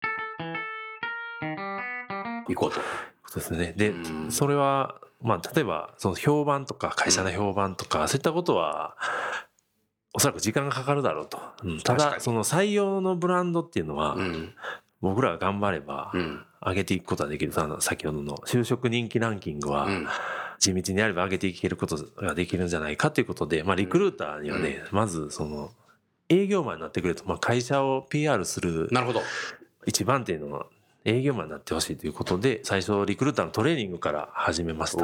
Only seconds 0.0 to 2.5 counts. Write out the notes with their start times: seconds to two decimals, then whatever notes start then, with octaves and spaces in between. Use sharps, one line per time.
0.04 A4
0.19 A4
0.40 E3
0.55 A4
1.03 A#4
1.42 D#3
1.57 G3
1.78 B3
2.10 G3
2.25 A#3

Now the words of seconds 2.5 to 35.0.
行こうと。そうですね。でう、んそれは、まあ、例えば、その評判とか、会社の評判とか、そういったことは、おそらく時間がかかるだろうと。うんただ、その採用のブランドっていうのは、うん。僕らが頑張ればう、ん。上げていくことができる。その先ほどの就職人気ランキングは、うん。地道にやれば上げていけることができるんじゃないかということで、まあ、リクルーターにはね、まず、その、営業マンになってくれと、まあ、会社を PR するなるほど。一番手の営業マンになってほしいということで、最初リクルーターのトレーニングから始めました。